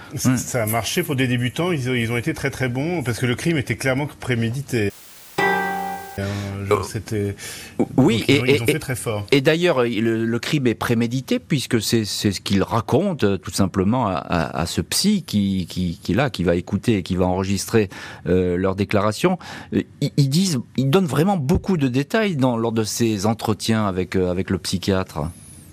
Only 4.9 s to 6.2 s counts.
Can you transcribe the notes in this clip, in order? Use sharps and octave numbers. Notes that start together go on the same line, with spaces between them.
F#2 F#3 G4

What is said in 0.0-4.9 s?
Ça a marché pour des débutants. Ils, ils ont été très très bons parce que le crime était clairement prémédité.